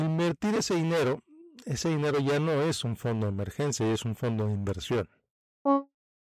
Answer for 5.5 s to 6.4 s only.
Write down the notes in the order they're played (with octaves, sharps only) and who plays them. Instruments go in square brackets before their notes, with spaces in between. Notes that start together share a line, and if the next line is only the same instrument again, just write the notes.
[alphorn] C#4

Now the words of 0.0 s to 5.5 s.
invertir ese dinero, ese dinero ya no es un fondo de emergencia, es un fondo de inversión.